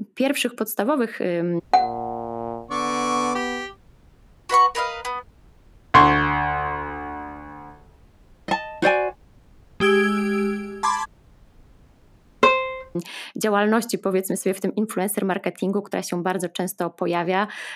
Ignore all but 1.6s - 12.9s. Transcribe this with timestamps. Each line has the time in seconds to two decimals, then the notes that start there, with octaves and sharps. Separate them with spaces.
1.74 A#2 F#5
2.71 D3 B3 D5 C#6
3.35 G4
4.49 F#4 B4 F#5 C#6
4.75 A#4 B4 D#5 F5
5.05 B3
5.94 D2 C6 C#6
8.48 D#5 A5
8.82 F#4 C5 D5 G#5
9.80 G#3 G4 E6 G#6 D7
10.83 A5 B5 C6 D6 G#6
12.43 C5